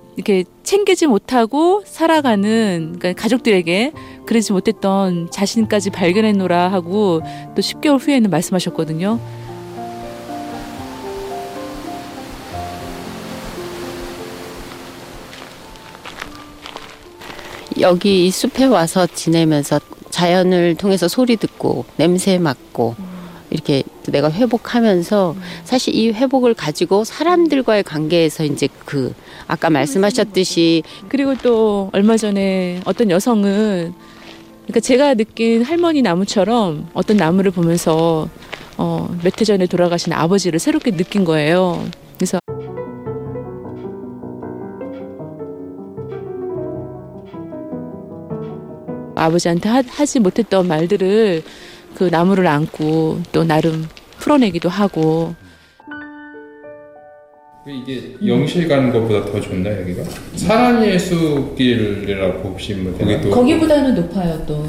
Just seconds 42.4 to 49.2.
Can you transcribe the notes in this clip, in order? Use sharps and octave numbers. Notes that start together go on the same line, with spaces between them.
C2 A4
F#3
B4
B2
C2 A4
C2
B4
F#3
B1
G3
B2
B1
B1
G3
F#2 C5
G3
D#3
F#2 A4
F#2
G3
C2 A4
G4
F#3
F#4
C3
F#4
E4
C2 D#4
E4
C2
F#3
G3
E3 E4
C3 D#4
E2 B3
G3
E3
D#2 A3
F#3
D#3
D#2 B3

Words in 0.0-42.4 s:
이렇게 챙기지 못하고 살아가는 그러니까 가족들에게 그러지 못했던 자신까지 발견해노라 하고 또 10개월 후에는 말씀하셨거든요. 여기 이 숲에 와서 지내면서 자연을 통해서 소리 듣고 냄새 맡고 이렇게 내가 회복하면서 사실 이 회복을 가지고 사람들과의 관계에서 이제 그 아까 말씀하셨듯이 그리고 또 얼마 전에 어떤 여성은 그러니까 제가 느낀 할머니 나무처럼 어떤 나무를 보면서 어, 몇해 전에 돌아가신 아버지를 새롭게 느낀 거예요. 그래서